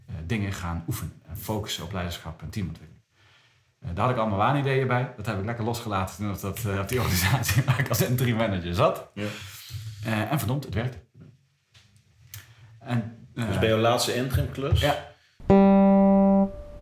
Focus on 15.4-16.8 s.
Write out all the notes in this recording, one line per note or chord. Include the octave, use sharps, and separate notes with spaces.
G3